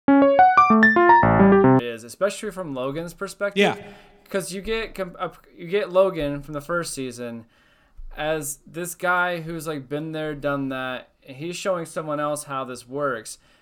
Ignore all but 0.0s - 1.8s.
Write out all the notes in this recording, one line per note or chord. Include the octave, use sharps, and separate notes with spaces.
C#4
C#5
F#5
D6
A3
A6
F4
A#5
A1
G3
G4
C3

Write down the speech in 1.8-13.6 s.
is, especially from Logan's perspective. Yeah. because you get you get Logan from the first season as this guy who's like been there, done that. He's showing someone else how this works,